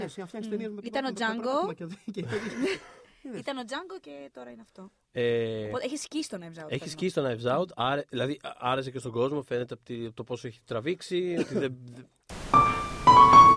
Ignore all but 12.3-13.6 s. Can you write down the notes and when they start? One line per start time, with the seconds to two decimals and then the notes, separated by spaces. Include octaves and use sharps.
12.54 D6
13.07 B5
13.17 C#6
13.33 C#6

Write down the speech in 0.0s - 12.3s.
Ναι, εσύ φτιάχνει Μμ. ταινίε με Ήταν ο με- με- με- Django, με- με- με- Είδες. ήταν ο Django και τώρα είναι αυτό. Ε, Οπότε έχεις σκίσει το Knives Out. έχεις θέλω σκίσει το Knives Out, άρε, δηλαδή α- άρεσε και στον κόσμο, φαίνεται από τη- το πόσο έχει τραβήξει, ότι δεν, δεν-